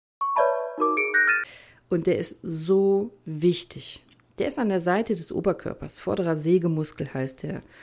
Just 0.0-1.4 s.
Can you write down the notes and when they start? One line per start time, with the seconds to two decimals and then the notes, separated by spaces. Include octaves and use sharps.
0.21 C#6
0.36 B4 C#5 D5 E5 A5 B5
0.78 D#4 F#4 A#4 D6
0.97 G#4 C#7 D7
1.14 F#6 G6 A#6
1.27 F6 A6 D#7 E7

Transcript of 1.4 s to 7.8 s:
Und der ist so wichtig Der ist an der Seite des Oberkörpers. Vorderer Sägemuskel heißt der.